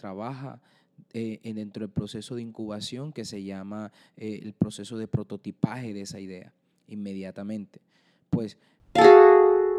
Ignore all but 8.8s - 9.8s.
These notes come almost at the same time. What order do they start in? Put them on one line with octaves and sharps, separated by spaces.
F5 A4 G#4 F#4